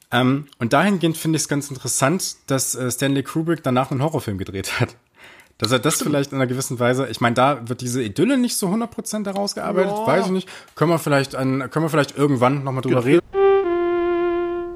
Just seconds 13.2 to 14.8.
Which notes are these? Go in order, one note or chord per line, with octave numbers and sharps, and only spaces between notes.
G4
F4